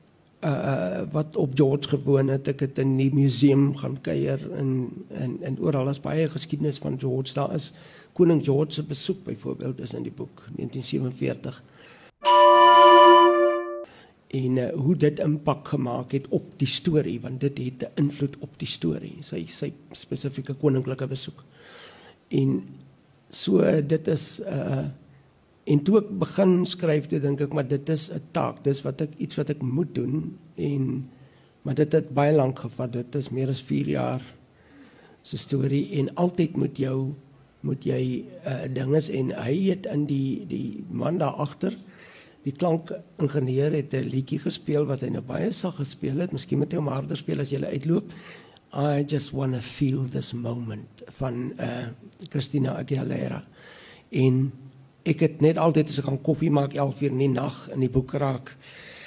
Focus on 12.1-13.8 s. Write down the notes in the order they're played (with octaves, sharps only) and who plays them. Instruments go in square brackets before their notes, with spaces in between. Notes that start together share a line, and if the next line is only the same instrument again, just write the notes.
[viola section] F4 D5 [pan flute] B5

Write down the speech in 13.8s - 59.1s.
en uh, hoe dit impak gemaak het op die storie want dit het 'n invloed op die storie sy sy spesifieke koninklike besoek. En so dit is uh en toe ek begin skryf toe dink ek maar dit is 'n taak dis wat ek iets wat ek moet doen. En maar dit het baie lank gevat. Dit is meer as 4 jaar se storie en altyd moet jou moet jy uh, dinges en hy het in die die man daar agter die klankingenieur het 'n liedjie gespeel wat hy nou baie sag gespeel het. Miskien moet hy hom harder speel as jy uitloop. I just want to feel this moment van uh Christina Aguilera. En ek het net altyd as ek gaan koffie maak 11 uur in die nag in die boek raak